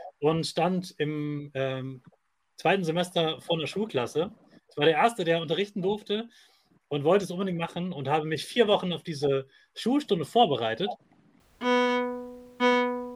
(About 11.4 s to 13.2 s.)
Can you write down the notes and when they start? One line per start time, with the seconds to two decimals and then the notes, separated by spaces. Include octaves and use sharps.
11.62 B3
12.60 B3